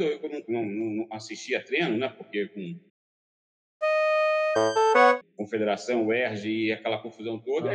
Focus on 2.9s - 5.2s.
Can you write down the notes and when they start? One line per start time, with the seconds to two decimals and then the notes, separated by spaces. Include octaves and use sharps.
3.82 D#5
4.55 A2 G6
4.75 A4
4.95 B3 C#5 F#5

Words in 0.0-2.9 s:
eu não, não, não assistia treino, né? Porque com